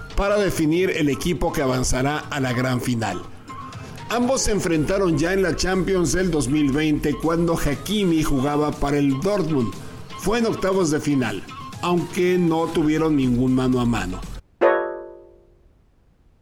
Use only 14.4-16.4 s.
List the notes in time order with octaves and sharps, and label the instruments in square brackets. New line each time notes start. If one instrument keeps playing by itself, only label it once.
[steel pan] F4 G4 A4 B4 C#5 D#5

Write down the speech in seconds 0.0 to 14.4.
para definir el equipo que avanzará a la gran final. Ambos se enfrentaron ya en la Champions del 2020 cuando Hakimi jugaba para el Dortmund fue en octavos de final, aunque no tuvieron ningún mano a mano.